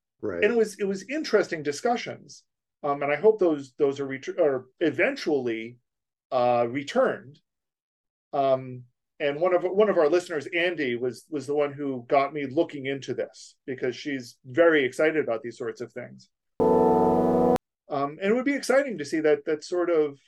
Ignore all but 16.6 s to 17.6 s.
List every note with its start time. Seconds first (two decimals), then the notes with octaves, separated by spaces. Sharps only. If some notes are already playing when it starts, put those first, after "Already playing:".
Already playing: F#2 E3 B3 A4